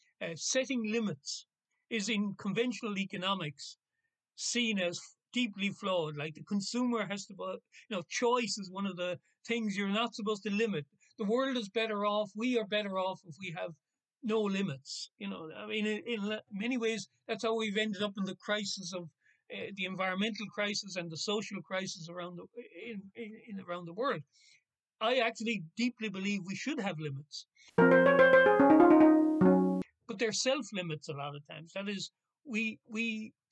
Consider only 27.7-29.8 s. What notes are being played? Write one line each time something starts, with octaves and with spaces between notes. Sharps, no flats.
F3 C4 A#4
C5
C#5
C5
C5
G#4
C#4
D#4
F4
D#4
D#4
F#3 C#4